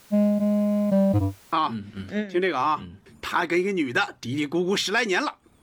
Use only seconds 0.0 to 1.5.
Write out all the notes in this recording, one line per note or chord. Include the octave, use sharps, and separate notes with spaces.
G#3
G#3
G3
G#2
G2